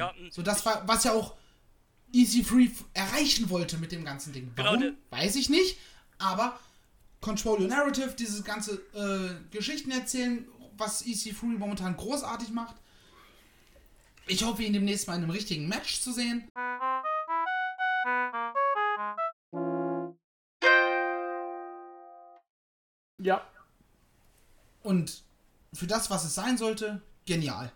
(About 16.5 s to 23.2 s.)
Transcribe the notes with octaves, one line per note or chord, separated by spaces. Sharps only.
B3
C4
D#5
E4
F#5
F#5
B3
A#3
C#5
G#4
G#3
E5
E3 C#4 F4
F4 C5 D#5 G5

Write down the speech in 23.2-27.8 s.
Ja. Und für das, was es sein sollte, genial.